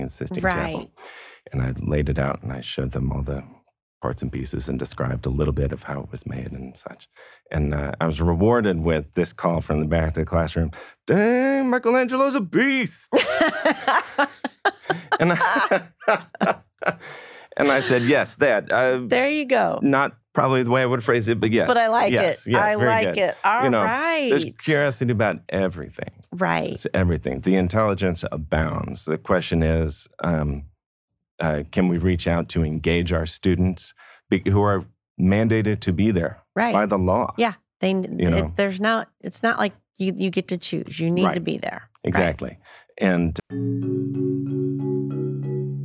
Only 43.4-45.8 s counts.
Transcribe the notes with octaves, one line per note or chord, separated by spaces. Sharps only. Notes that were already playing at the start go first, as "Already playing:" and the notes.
A#2 F#3 C#4 G#4
C#3 G#3 C#4 F#4
C#3 G#3 C#4 F#4
C#3 G#3 C#4 F#4
C#3 G#3 C#4 F#4
C#3 G#3 D#4 F#4 A#4
C#3 G#3 D#4 F#4 A#4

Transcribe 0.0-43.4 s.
and Sistine Right. Chapel. And I laid it out and I showed them all the parts and pieces and described a little bit of how it was made and such. And uh, I was rewarded with this call from the back of the classroom Dang, Michelangelo's a beast. and, I, and I said, Yes, that. Uh, there you go. not probably the way I would phrase it, but yes. But I like yes, it. Yes, I like good. it. All right. know, There's curiosity about everything. right. It's everything. The intelligence abounds. The question is, um, uh, can we reach out to engage our students be- who are mandated to be there Right. by the law? Yeah. They You know. it, there's not it's not like you you get to choose. You need to be there. Exactly. And